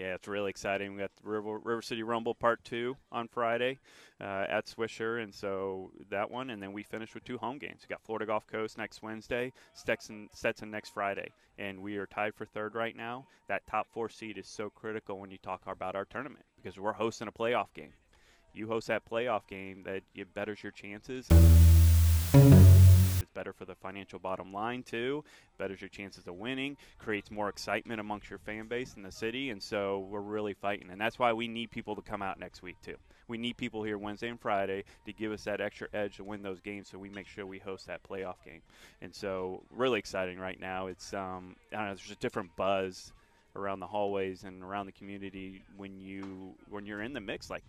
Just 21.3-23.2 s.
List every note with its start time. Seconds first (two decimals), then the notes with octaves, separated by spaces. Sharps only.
21.31 E2
22.34 C#3
22.52 F#2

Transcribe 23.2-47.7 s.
It's better for the financial bottom line too. Betters your chances of winning. Creates more excitement amongst your fan base in the city, and so we're really fighting. And that's why we need people to come out next week too. We need people here Wednesday and Friday to give us that extra edge to win those games. So we make sure we host that playoff game. And so really exciting right now. It's um, I don't know. There's a different buzz around the hallways and around the community when you when you're in the mix like